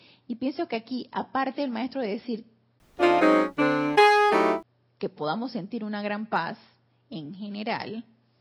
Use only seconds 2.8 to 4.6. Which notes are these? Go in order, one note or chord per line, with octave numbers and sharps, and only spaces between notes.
F2 F3 D4 D#4 F4
F#3 G#3 C4 C#4 D#4
D3 C4 D4
G#4
F#3 A3 D#4 E4 F#4 G4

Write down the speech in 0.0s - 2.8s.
y pienso que aquí, aparte del maestro de decir